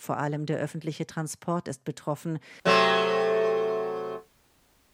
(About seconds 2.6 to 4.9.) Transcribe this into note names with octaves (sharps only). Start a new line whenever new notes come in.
C3 F#3 A3